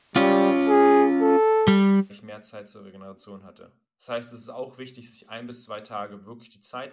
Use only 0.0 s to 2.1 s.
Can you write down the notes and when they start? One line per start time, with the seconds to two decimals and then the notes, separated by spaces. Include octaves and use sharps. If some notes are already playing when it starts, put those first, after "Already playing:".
0.16 G3 C#4 F4
0.69 G#4
1.21 A4
1.68 G3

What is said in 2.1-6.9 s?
ich mehr Zeit zur Regeneration hatte. Das heißt, es ist auch wichtig, sich ein bis zwei Tage wirklich die Zeit